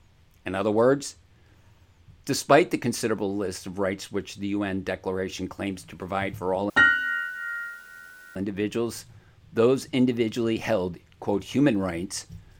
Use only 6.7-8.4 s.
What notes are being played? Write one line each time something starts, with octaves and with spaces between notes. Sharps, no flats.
F6 F#6 A#6